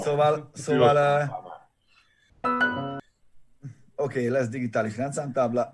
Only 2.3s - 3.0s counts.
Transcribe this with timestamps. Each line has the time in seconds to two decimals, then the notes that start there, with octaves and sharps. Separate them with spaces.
2.44 B3 E6
2.61 B3 F#6
2.76 C#3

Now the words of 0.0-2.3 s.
Szóval, szóval uh,